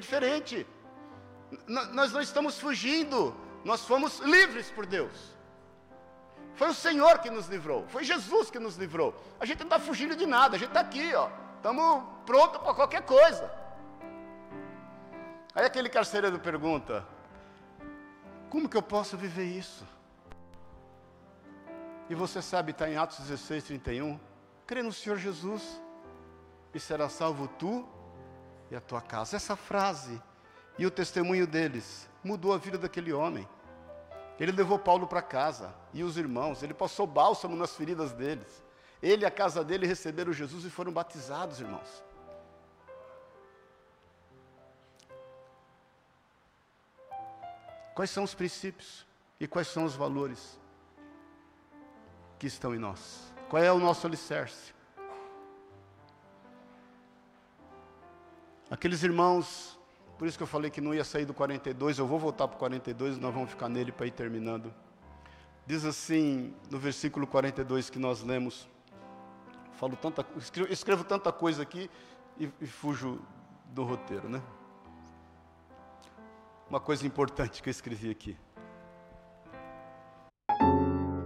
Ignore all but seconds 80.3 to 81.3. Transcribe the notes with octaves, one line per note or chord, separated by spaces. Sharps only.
G#5
F2 C#3 F#3 A5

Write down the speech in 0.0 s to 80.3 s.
é diferente. N nós não estamos fugindo, nós fomos livres por Deus. Foi o Senhor que nos livrou, foi Jesus que nos livrou. A gente não está fugindo de nada, a gente está aqui, ó. Estamos prontos para qualquer coisa. Aí aquele carcereiro pergunta: Como que eu posso viver isso? E você sabe, está em Atos 16, 31. Crê no Senhor Jesus e será salvo tu e a tua casa. Essa frase e o testemunho deles mudou a vida daquele homem. Ele levou Paulo para casa e os irmãos, ele passou bálsamo nas feridas deles. Ele e a casa dele receberam Jesus e foram batizados, irmãos. Quais são os princípios e quais são os valores que estão em nós? Qual é o nosso alicerce? Aqueles irmãos por isso que eu falei que não ia sair do 42, eu vou voltar para o 42 e nós vamos ficar nele para ir terminando. Diz assim, no versículo 42 que nós lemos, falo tanta, escrevo, escrevo tanta coisa aqui e, e fujo do roteiro, né? Uma coisa importante que eu escrevi aqui.